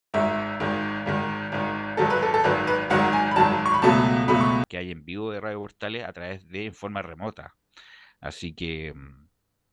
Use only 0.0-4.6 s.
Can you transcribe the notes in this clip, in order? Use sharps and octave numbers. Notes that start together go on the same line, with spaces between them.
G#1 G#2 D#3 E5
G#1 G#2 D#3
G#1 G#2 D#3
G#1 G#2 D#3
G#1 G#2 D#3 F#3 A4
B4
A4
A4
G#1 G#2 D#3 F#3 B4
B4
G#1 G#2 D#3 F#3 F#5
G#5
B5
G#1 G#2 D#3 F#3 A5
C#6
B5
C#2 B2 F#3 A3 A5
C#2 B2 F#3 A3 B5
C#6